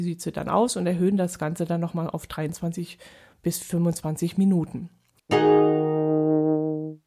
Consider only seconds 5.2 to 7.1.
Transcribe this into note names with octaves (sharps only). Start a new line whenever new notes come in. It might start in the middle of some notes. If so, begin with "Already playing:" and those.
D#3 D#4 F#4 G#4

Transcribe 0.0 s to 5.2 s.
sieht sie dann aus und erhöhen das Ganze dann nochmal auf 23 bis 25 Minuten.